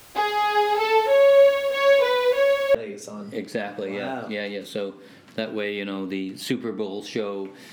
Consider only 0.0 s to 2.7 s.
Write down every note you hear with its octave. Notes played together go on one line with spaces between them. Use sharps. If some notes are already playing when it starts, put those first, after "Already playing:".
G#4
A4
C#5
C#5
B4
C#5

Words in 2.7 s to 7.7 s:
plays on. Exactly. Wow. Yeah. Yeah. Yeah. So that way, you know, the Super Bowl show,